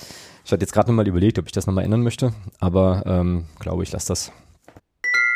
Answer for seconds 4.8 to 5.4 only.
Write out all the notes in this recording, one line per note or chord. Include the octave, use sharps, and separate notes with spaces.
B6
F6 C7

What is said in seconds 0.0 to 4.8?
Ich hatte jetzt gerade nochmal überlegt, ob ich das nochmal ändern möchte, aber ähm, glaube, ich lasse das